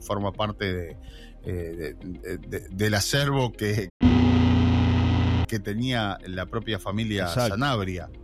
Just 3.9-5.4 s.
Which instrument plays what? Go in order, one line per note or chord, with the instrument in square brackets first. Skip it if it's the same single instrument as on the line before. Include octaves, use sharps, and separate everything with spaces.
[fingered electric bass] A#1 F2 B3